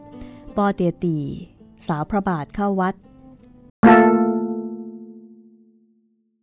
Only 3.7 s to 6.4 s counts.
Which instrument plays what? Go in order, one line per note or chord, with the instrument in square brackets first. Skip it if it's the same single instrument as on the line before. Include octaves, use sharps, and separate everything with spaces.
[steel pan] A3 A#3 F4 A4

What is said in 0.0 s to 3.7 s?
ปอเตียตีสาวพระบาทเข้าวัด